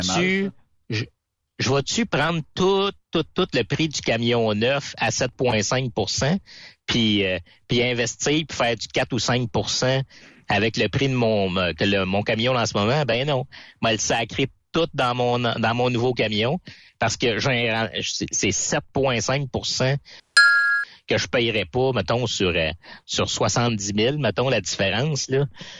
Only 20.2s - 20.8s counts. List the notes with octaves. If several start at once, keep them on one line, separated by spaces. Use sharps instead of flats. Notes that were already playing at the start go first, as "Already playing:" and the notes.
F6 G#6